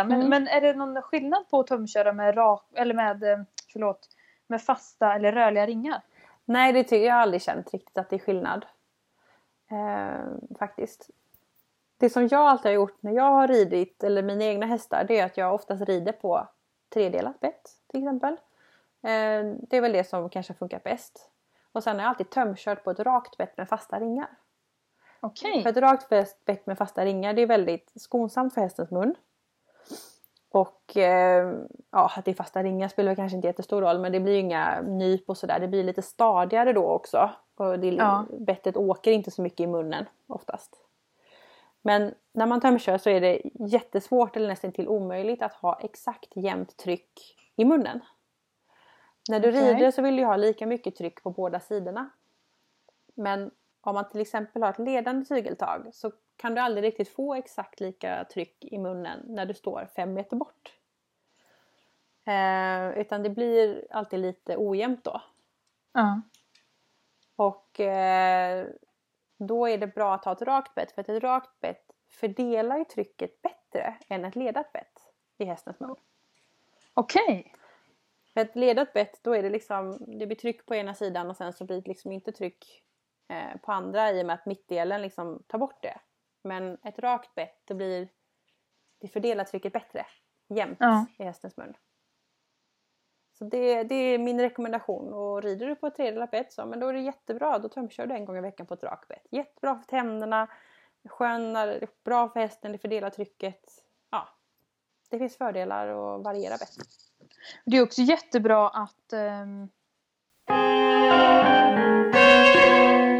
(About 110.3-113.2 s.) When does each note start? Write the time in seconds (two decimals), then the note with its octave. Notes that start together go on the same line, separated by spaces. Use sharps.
110.50 C4 G#4
111.11 D#4 F#4 F5
111.42 G#3 D4 G5
111.76 A3 G#4 A#4
112.13 B3 C5 C#5 G6
112.55 B3 F4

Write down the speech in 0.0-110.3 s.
Men, mm. men är det någon skillnad på att tömköra med, rak, eller med, eh, förlåt, med fasta eller rörliga ringar? Nej, det tycker jag aldrig känt riktigt att det är skillnad. Eh, faktiskt. Det som jag alltid har gjort när jag har ridit, eller mina egna hästar, det är att jag oftast rider på tredelat bett till exempel. Eh, det är väl det som kanske funkar bäst. Och sen har jag alltid tömkört på ett rakt bett med fasta ringar. Okej. Okay. För ett rakt bett med fasta ringar det är väldigt skonsamt för hästens mun. Och eh, ja, att det är fasta ringar spelar kanske inte jättestor roll men det blir inga nyp och sådär. Det blir lite stadigare då också. Och det, ja. Bettet åker inte så mycket i munnen oftast. Men när man tömkör så är det jättesvårt eller nästan till omöjligt att ha exakt jämnt tryck i munnen. När du okay. rider så vill du ha lika mycket tryck på båda sidorna. Men om man till exempel har ett ledande tygeltag så kan du aldrig riktigt få exakt lika tryck i munnen när du står fem meter bort. Eh, utan det blir alltid lite ojämnt då. Uh. Och eh, då är det bra att ha ett rakt bett för att ett rakt bett fördelar ju trycket bättre än ett ledat bett i hästens mun. Okej. Okay. För ett ledat bett då är det liksom, det blir tryck på ena sidan och sen så blir det liksom inte tryck eh, på andra i och med att mittdelen liksom tar bort det. Men ett rakt bett det blir, det fördelar trycket bättre jämnt ja. i hästens mun. Så det, det, är min rekommendation. Och rider du på ett tredjedelat bett så men då är det jättebra. Då tömkör du en gång i veckan på ett rakt bett. Jättebra för tänderna, skönare, bra för hästen, det fördelar trycket. Ja, det finns fördelar att variera bett. Det är också jättebra att um,